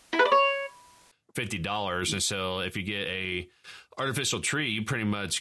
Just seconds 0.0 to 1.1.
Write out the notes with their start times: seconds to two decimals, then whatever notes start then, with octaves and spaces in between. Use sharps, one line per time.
0.13 E4
0.19 B4
0.25 D5
0.32 C#5